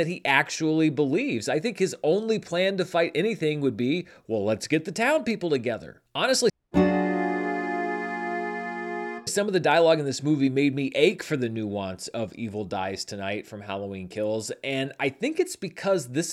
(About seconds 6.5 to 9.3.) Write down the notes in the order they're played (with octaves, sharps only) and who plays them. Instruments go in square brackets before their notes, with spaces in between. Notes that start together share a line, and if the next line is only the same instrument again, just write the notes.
[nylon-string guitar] F#3 D4 F#4 [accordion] A#3 F4 G#4